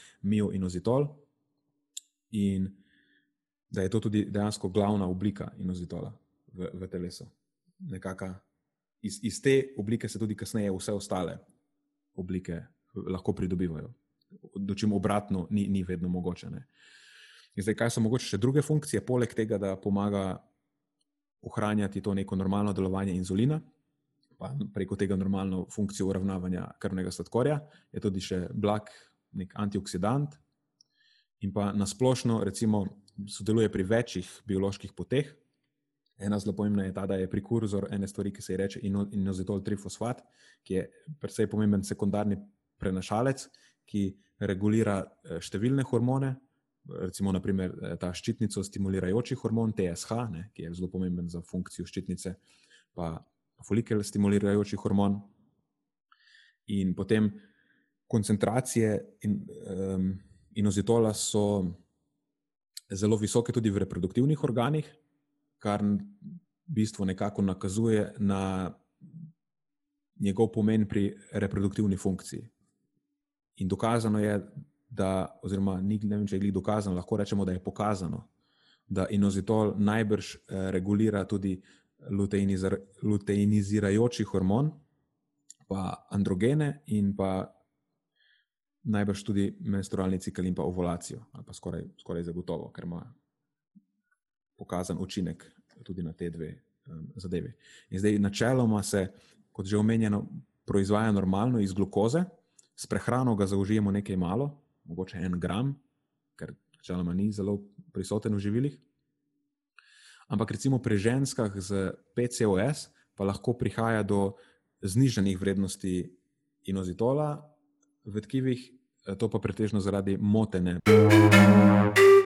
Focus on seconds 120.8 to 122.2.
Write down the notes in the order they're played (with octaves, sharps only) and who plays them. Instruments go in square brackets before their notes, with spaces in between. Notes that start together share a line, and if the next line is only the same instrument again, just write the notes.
[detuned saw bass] G#2 [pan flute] A4
[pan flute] E4
G3
G4